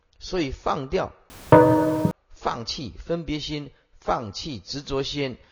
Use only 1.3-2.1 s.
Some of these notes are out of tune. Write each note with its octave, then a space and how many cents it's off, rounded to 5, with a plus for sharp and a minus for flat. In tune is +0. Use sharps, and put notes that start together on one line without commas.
D#4 +0 B4 +0 D5 -30